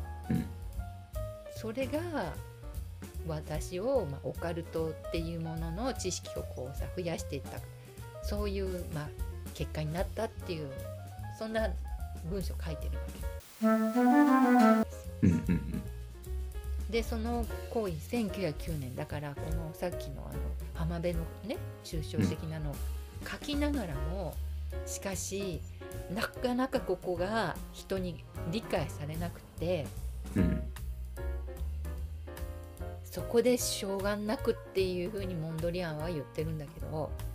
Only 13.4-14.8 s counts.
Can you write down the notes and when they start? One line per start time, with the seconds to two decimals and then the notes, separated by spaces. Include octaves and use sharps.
13.61 A3
13.94 B3
14.11 D4
14.27 C4
14.42 B3
14.59 A3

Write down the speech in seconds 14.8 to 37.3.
けなんですよ。でその行為1909年だからこのさっきのあの 浜辺のね抽象的なのを書きながらもしかしなかなかここが人に理解されなくてうん。そこでしょうがなくっていうふうにモンドリアンは言ってるんだけど